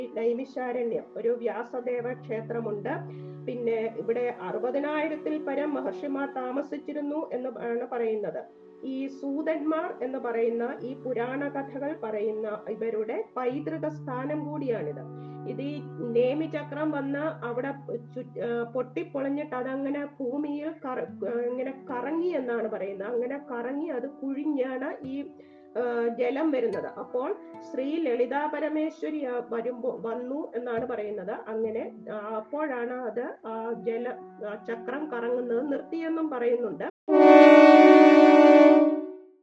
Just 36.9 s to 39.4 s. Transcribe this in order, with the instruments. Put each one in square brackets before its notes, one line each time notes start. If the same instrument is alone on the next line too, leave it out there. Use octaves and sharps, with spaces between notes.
[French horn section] D4 D#4 F#4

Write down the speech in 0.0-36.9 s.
നൈമിശാരണ്യം. ഒരു വ്യാസദേവ ക്ഷേത്രമുണ്ട്. പിന്നെ ഇവിടെ അറുപതിനായിരത്തിൽ പരം മഹർഷിമാർ താമസിച്ചിരുന്നു എന്ന് ആണ് പറയുന്നത്. ഈ സൂതന്മാർ എന്ന് പറയുന്ന ഈ പുരാണ കഥകൾ പറയുന്ന ഇവരുടെ പൈതൃക സ്ഥാനം കൂടിയാണിത്. ഇത് ഈ നേമി ചക്രം വന്ന് അവിടെ പൊട്ടിപ്പൊളിഞ്ഞിട്ട് അതങ്ങനെ ഭൂമിയിൽ ഇങ്ങനെ കറങ്ങി എന്നാണ് പറയുന്നത്. അങ്ങനെ കറങ്ങി അത് കുഴിഞ്ഞാണ് ഈ ജലം വരുന്നത്. അപ്പോൾ ശ്രീ ലളിതാ പരമേശ്വരി വരുമ്പോ വന്നു എന്നാണ് പറയുന്നത്. അങ്ങനെ അപ്പോഴാണ് അത് ജല ചക്രം കറങ്ങുന്നത് നിർത്തിയെന്നും പറയുന്നുണ്ട്.